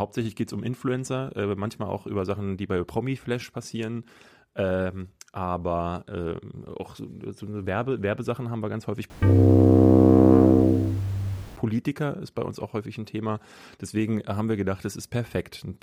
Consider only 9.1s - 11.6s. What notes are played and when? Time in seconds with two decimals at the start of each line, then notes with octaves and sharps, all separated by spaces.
9.22 C2 G2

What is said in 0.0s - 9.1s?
Hauptsächlich geht's um Influencer, äh, manchmal auch über Sachen, die bei Promi-Flash passieren. Ähm, aber äh, auch so, so Werbe, Werbesachen haben wir ganz häufig.